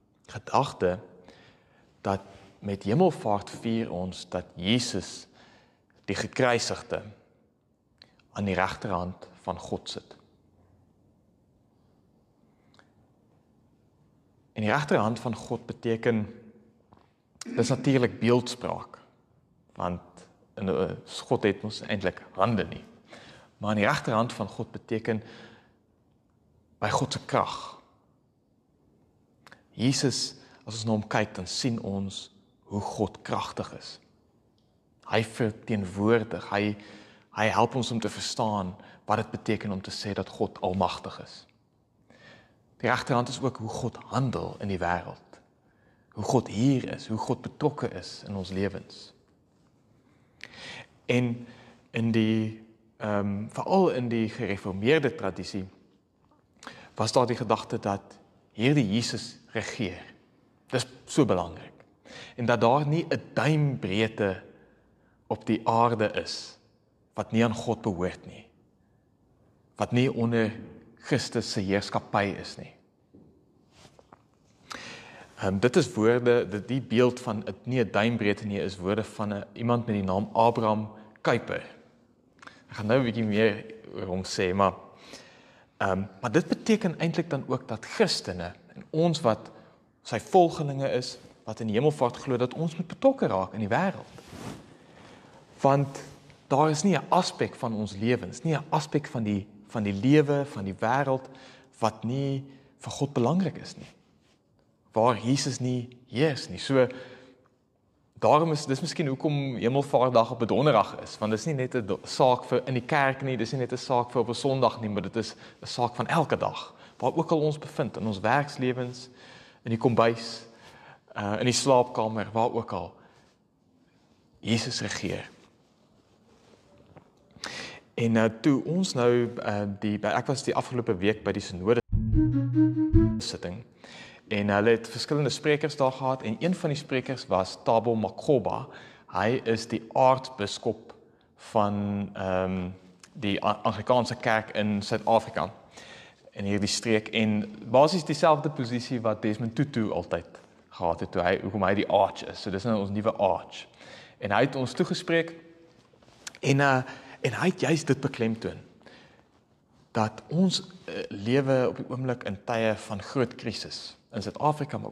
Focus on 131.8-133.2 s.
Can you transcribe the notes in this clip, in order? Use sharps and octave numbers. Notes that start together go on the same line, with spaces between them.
A2
B2 D#4
C#4
D#4
D#4
A2 E4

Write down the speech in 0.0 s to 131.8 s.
gedagte dat met hemelvaart vier ons dat Jesus die gekruisigde aan die regterhand van God sit. En die regterhand van God beteken dis natuurlik beeldspraak want in God het ons eintlik hande nie. Maar aan die regterhand van God beteken by God se krag. Jesus, as ons na hom kyk, dan sien ons hoe God kragtig is. Hy verteenwoordig, hy hy help ons om te verstaan wat dit beteken om te sê dat God almagtig is. Die regterhand is ook hoe God handel in die wêreld. Hoe God hier is, hoe God betrokke is in ons lewens. En in die ehm um, veral in die gereformeerde tradisie was daar die gedagte dat hierdie Jesus regeer. Dis so belangrik. En dat daar nie 'n duimbreedte op die aarde is wat nie aan God behoort nie. Wat nie onder Christus se heerskappy is nie. Ehm um, dit is woorde, dit die beeld van 'n nie 'n duimbreedte nie is woorde van 'n iemand met die naam Abraham Kuyper Ek gaan nou 'n bietjie meer oor hom sê, maar ehm um, maar dit beteken eintlik dan ook dat Christene en ons wat sy volgelinge is, wat in die hemelvaart glo dat ons moet betrokke raak in die wêreld. Want daar is nie 'n aspek van ons lewens, nie 'n aspek van die van die lewe van die wêreld wat nie vir God belangrik is nie. Waar Jesus nie heers nie. So Daarom is dis miskien hoekom Hemelvaartdag op 'n donderdag is, want dit is nie net 'n saak vir in die kerk nie, dis nie net 'n saak vir op 'n Sondag nie, maar dit is 'n saak van elke dag. Waar ook al ons bevind in ons werkslewens, in die kombuis, uh in die slaapkamer, waar ook al Jesus regeer. En nou toe ons nou uh die ek was die afgelope week by die sinode